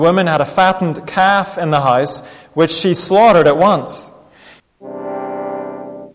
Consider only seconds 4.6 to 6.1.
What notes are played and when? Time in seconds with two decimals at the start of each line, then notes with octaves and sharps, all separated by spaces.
4.82 E2 C3 G3 D4